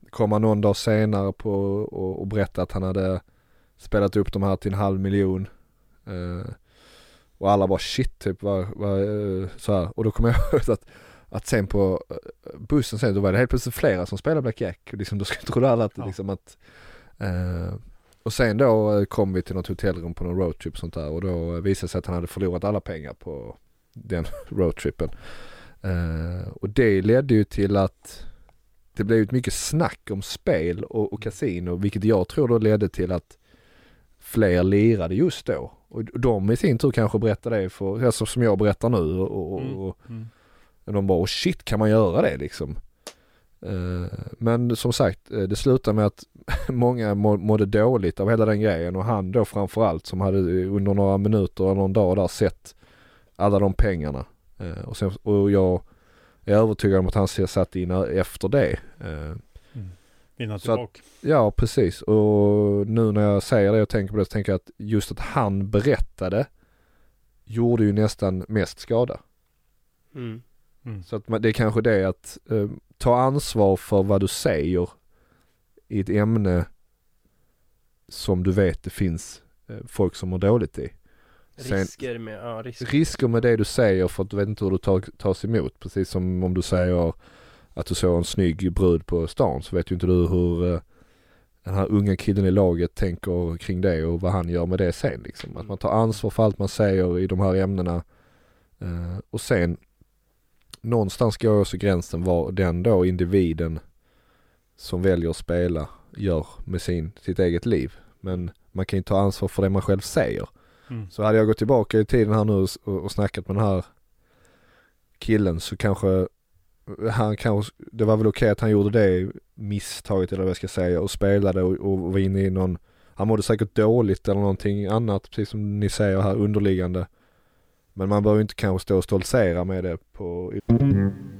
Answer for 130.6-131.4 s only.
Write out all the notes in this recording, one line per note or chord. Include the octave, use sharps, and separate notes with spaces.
A#2
C#3
G2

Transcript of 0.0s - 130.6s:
kom han någon dag senare på och, och berättade att han hade spelat upp de här till en halv miljon. Eh, och alla bara shit typ vad, vad, eh, så här. Och då kom jag ihåg att, att sen på bussen sen då var det helt plötsligt flera som spelade Black Jack. Och liksom, då trodde alla att Ja. liksom att och sen då kom vi till något hotellrum på någon roadtrip sånt där och då visade det sig att han hade förlorat alla pengar på den roadtrippen. Eh, och det ledde ju till att det blev ett mycket snack om spel och, och kasino vilket jag tror då ledde till att fler lirade just då. Och de i sin tur kanske berättade det för, alltså som jag berättar nu och, och, Mm. och Mm. de bara oh shit kan man göra det liksom. Eh, men som sagt eh, det slutade med att många må, mådde dåligt av hela den grejen och han då framförallt som hade under några minuter eller någon dag där sett alla de pengarna. Eh, och, sen, och jag är övertygad om att han ser satt in efter det. Eh, Vinna Så att- tillbaka. ja precis och nu när jag säger det och tänker på det så tänker jag att just att han berättade gjorde ju nästan mest skada. Mm. Mm. Så att man, det är kanske det att eh, ta ansvar för vad du säger i ett ämne som du vet det finns eh, folk som mår dåligt i. Sen- Risker med, ja risker. Risker med det du säger för att du vet inte hur du tar, tas emot. Precis som om du säger att du såg en snygg brud på stan så vet ju inte du hur eh, den här unga killen i laget tänker kring det och vad han gör med det sen liksom. Att man tar ansvar för allt man säger i de här ämnena. Eh, och sen någonstans går också gränsen vad den då individen som väljer att spela gör med sin, sitt eget liv. Men man kan ju ta ansvar för det man själv säger. Mm. Så hade jag gått tillbaka i tiden här nu och, och snackat med den här killen så kanske han kanske, det var väl okej att han gjorde det misstaget eller vad jag ska säga och spelade och, och var inne i någon, han mådde säkert dåligt eller någonting annat precis som ni säger här underliggande. Men man behöver inte kanske stå och stoltsera med det på, i